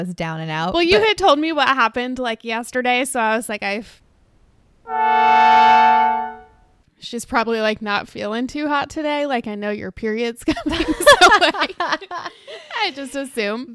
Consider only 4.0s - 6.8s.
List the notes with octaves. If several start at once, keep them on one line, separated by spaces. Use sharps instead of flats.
A#3 A4 F#5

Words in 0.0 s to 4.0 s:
was down and out. Well, you had told me what happened like yesterday, so I was like, I